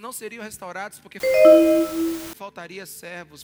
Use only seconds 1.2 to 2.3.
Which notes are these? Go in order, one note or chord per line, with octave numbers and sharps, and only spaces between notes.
C5
D#5
E4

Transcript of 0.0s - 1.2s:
não seriam restaurados porque